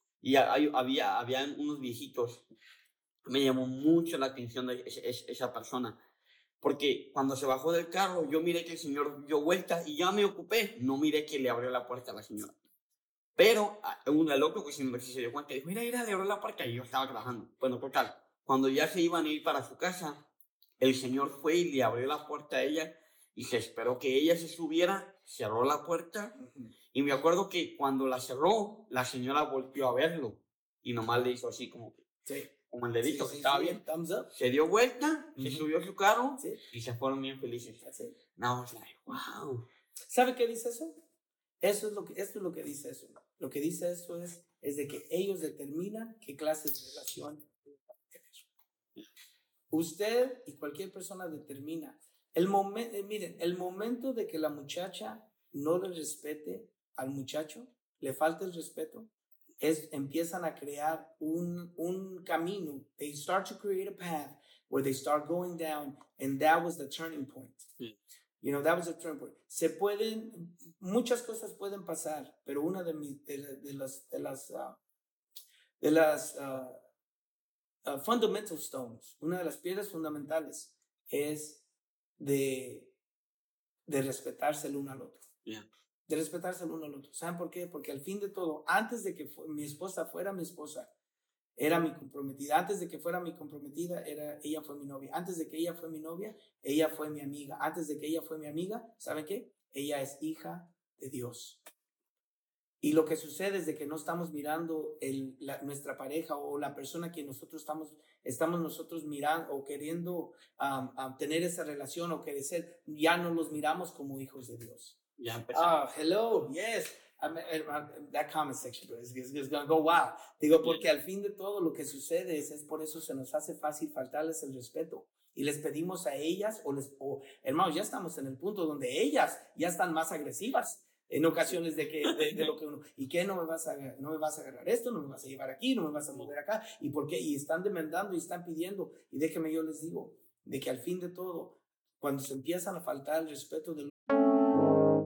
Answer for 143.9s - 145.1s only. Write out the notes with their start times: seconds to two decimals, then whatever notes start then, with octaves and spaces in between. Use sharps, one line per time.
144.10 A3 C4 C#4
144.55 G#2 D#3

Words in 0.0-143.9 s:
y había, había unos viejitos. Me llamó mucho la atención de ese- ese- esa persona. Porque cuando se bajó del carro, yo miré que el señor dio vuelta y ya me ocupé. No miré que le abrió la puerta a la señora. Pero a- un loco que se dio cuenta dijo, mira, mira, le abrió la puerta y yo estaba trabajando. Bueno, total, cuando ya se iban a ir para su casa, el señor fue y le abrió la puerta a ella y se esperó que ella se subiera, cerró la puerta y me acuerdo que cuando la cerró, la señora volvió a verlo y nomás le hizo así como, Sí. como el dedito Sí, que sí, estaba bien. Se dio vuelta, se Ujú. subió a su carro y se fueron bien felices. it. No, like, wow. ¿Sabe qué dice eso? Eso es lo que, esto es lo que dice eso. Lo que dice eso es, es de que ellos determinan qué clase de relación. Usted y cualquier persona determina. El momento, miren, el momento de que la muchacha no le respete al muchacho, le falta el respeto, es, empiezan a crear un, un camino. They start to create a path where they start going down, and that was the turning point. You know, that was the turning point. Se pueden, muchas cosas pueden pasar, pero una de, mis, de, de las, de las, ah, de las ah, ah, fundamental stones, una de las piedras fundamentales es de, de respetarse el uno al otro. Yeah. De respetarse el uno al otro. ¿Saben por qué? Porque al fin de todo, antes de que mi esposa fuera mi esposa, era mi comprometida. Antes de que fuera mi comprometida, era, ella fue mi novia. Antes de que ella fue mi novia, ella fue mi amiga. Antes de que ella fue mi amiga, ¿saben qué? Ella es hija de Dios. Y lo que sucede es de que no estamos mirando el, la- nuestra pareja o la persona que nosotros estamos, estamos nosotros mirando o queriendo um, um, tener esa relación o crecer, ya no los miramos como hijos de Dios. Ya empezamos. Ah, hello, yes. I mean, eh, uh, that comment section is, is, is gonna go wow. Digo, porque al fin de todo lo que sucede es, es por eso se nos hace fácil faltarles el respeto. Y les pedimos a ellas, o les, o, hermanos, ya estamos en el punto donde ellas ya están más agresivas en ocasiones de que, de, de lo que uno, ¿y qué no me vas a, no me vas a agarrar esto, no me vas a llevar aquí, no me vas a mover acá? ¿Y por qué? Y están demandando y están pidiendo. Y déjeme yo les digo, de que al fin de todo, cuando se empiezan a faltar el respeto del